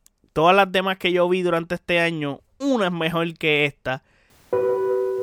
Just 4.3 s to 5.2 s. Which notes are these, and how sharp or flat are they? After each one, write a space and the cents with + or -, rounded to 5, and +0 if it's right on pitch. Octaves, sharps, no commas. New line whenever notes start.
G4 -45 B4 +0